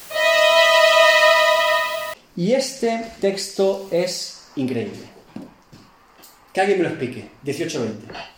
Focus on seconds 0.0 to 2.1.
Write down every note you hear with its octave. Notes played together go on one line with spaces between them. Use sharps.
D#5 E5 B5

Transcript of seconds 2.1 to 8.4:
Y este texto es increíble. Que alguien me lo explique. 18-20.